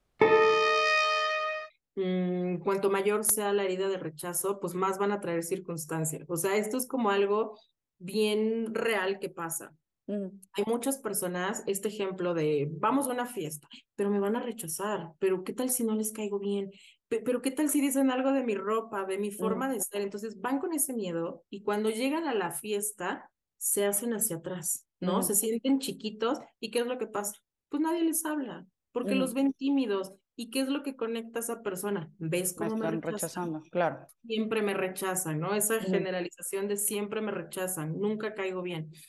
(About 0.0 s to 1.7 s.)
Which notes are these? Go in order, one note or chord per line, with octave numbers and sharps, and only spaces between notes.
A4 D#5